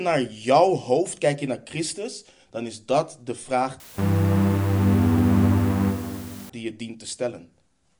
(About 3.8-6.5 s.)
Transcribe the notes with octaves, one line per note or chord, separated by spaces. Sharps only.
G2 E3
E2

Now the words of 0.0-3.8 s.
naar jouw hoofd, kijk je naar Christus, dan is dat de vraag